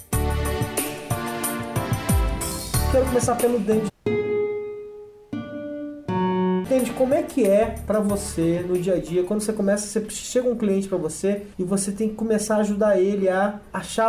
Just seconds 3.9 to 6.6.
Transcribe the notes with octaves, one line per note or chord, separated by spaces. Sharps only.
G#4
D4
F#3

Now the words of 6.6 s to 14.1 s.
Denis, como é que é para você no dia a dia, quando você começa, você chega um cliente para você e você tem que começar a ajudar ele a achar